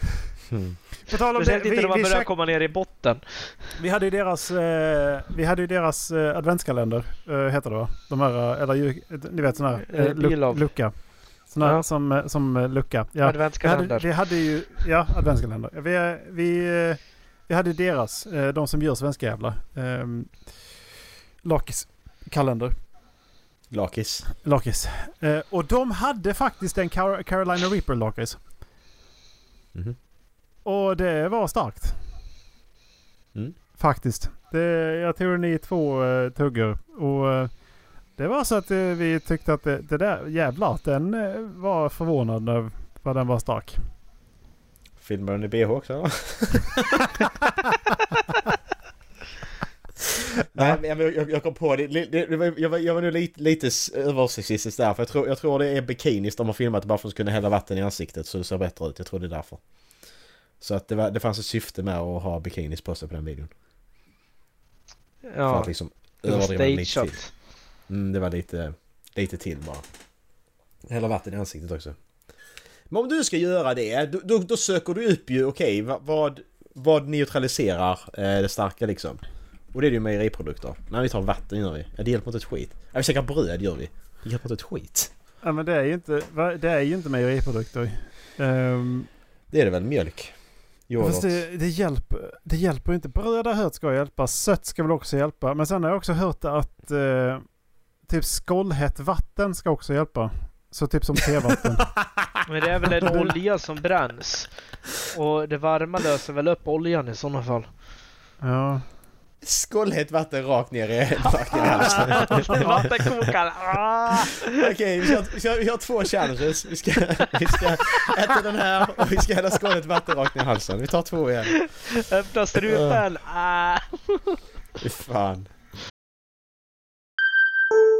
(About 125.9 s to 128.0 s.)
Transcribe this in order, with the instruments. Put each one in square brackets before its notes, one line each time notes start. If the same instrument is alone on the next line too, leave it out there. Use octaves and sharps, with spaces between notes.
[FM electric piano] G6
A4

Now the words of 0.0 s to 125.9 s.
Hmm. På tal om det, Speciellt vi, inte när man börjar check, komma ner i botten. vi hade ju deras, eh, vi hade ju deras eh, adventskalender, eh, heter det va? De här, eh, eller ju, ni vet sån här Eh, eh, lu- lucka. Sån här Ja. som, eh, som eh, lucka. Ja. Vi hade, Adventskalender. vi hade ju, ja adventskalender. Vi, eh, vi, eh, vi hade deras, eh, de som gör svenska jävla. Eh, Lakis kalender. Lakis. Lakis. Eh, och de hade faktiskt en Car- Carolina Reaper lakris. Mhm. Och det var starkt. Mm. Faktiskt. Det, jag tog den i två uh, tuggor. Och eh, det var så att eh, vi tyckte att det, det där jävlar, den uh, var förvånad över vad den var stark. Filmar den i bh också? Nej, men jag, jag, jag kom på det. var, jag, var, jag var nu lite, lite översiktssistisk där. För jag tror, jag tror det är bikinis de har filmat bara för att kunna hälla vatten i ansiktet så det ser bättre ut. Jag tror det är därför. Så att det, var, det fanns ett syfte med att ha bikinis på sig på den videon. För Ja, att liksom det var överdriva lite till. stageat. Mm, det var lite, lite till bara. Hälla vatten i ansiktet också. Men om du ska göra det, då, då, då söker du upp ju, okej, va- vad, vad neutraliserar eh, det starka liksom? Och det är ju mejeriprodukter. Nej, vi tar vatten gör vi. Ja, det hjälper inte ett skit. Ja, vi käkar bröd gör vi. Det hjälper inte ett skit. Ja men det är ju inte, det är ju inte mejeriprodukter. Um, Det är det väl, mjölk? Yoghurt. fast det, det, hjälper, det hjälper inte. Bröd har jag hört ska hjälpa. Sött ska väl också hjälpa. Men sen har jag också hört att eh, typ skållhett vatten ska också hjälpa. Så typ som tevatten. Men det är väl en olja som bränns. Och det varma löser väl upp oljan i sådana fall. ja. Skållhett vatten rakt ner i, i halsen. Vattenkokaren! Okej, vi, kör- vi, kör- vi har två challenges. Vi ska, vi ska äta den här och vi ska hälla skålet vatten rakt ner i halsen. Vi tar två igen. Öppna strupen! Ah! Fy fan.